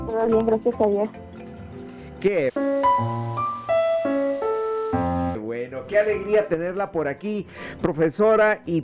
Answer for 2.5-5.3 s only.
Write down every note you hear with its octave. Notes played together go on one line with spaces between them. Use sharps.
C#4
B5
A#2
D6
E5
C#4
A4
F2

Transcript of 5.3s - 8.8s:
bueno, qué alegría tenerla por aquí, profesora, y